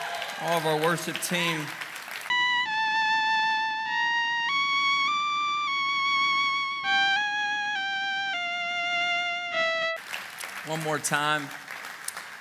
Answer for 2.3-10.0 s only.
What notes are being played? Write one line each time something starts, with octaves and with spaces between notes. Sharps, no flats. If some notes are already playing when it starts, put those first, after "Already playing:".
Already playing: B5
A5
A#5
C#6
D6
C#6
G5
G#5
G5
F5
E5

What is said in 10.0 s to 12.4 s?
One more time